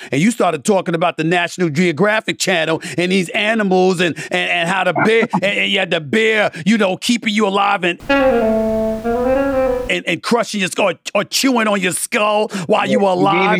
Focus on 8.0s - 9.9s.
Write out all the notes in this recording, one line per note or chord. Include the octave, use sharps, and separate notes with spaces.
C#4
C4
A#3
A3
A#3
B3
C4
C#4
C4
B3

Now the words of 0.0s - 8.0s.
and you started talking about the National Geographic Channel and these animals and and, and how the bear and, and you had the bear, you know, keeping you alive and,